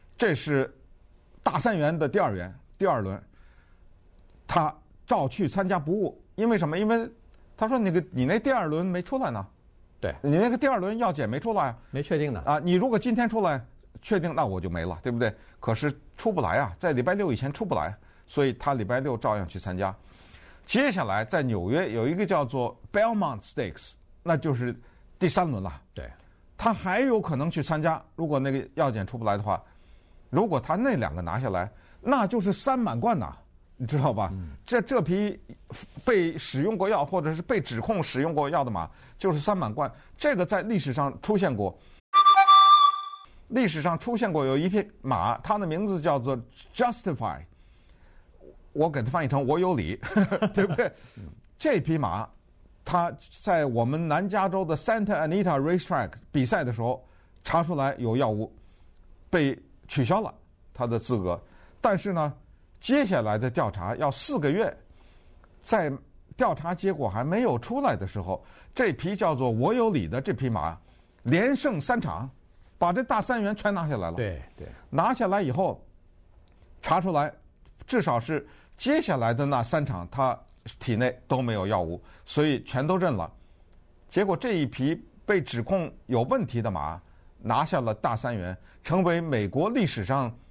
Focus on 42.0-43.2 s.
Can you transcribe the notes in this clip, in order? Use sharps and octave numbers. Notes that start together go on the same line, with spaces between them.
D6
D6
G5
D6